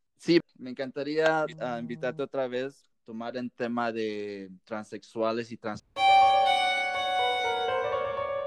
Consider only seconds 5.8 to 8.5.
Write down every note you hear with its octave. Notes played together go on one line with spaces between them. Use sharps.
C#5 G5
D5
C#5
D5
F#5
C#5 F#5
B4
A#4
C5
D5
C#5
D5
C#5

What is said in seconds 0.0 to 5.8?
Sí, me encantaría ah, invitarte otra vez tomar en tema de transexuales y trans.